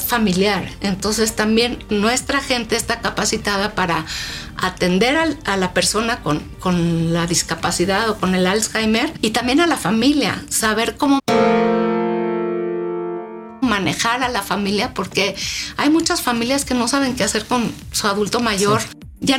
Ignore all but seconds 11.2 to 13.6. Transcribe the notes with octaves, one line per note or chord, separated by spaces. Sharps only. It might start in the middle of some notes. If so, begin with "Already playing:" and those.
F3 A3 A#3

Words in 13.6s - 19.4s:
manejar a la familia, porque hay muchas familias que no saben qué hacer con su adulto mayor ya